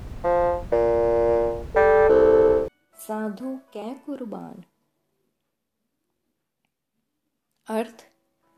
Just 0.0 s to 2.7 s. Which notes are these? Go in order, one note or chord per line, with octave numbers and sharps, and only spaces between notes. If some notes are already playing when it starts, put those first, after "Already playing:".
F3
A#2
G3 A4
C2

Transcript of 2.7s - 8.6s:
साधु कै कुर्बान? अर्थ,